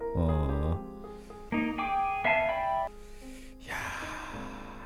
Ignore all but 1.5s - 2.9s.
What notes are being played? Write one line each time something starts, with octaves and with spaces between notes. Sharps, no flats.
A#3 D#4
G#4 G5 D6
B3 E5 F5 G#5 A5
D5 E5 G5 B5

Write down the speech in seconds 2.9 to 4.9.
いや